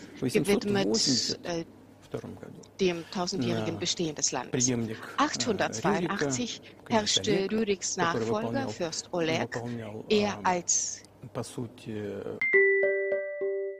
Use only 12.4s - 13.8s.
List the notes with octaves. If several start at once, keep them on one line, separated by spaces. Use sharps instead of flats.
C7
G4 B6
D5
D5
G4